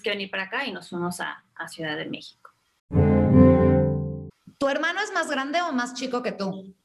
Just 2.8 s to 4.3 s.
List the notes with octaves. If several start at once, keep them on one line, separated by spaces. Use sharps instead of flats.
F2 D3 G#3 C4
F2 D3 G3 C4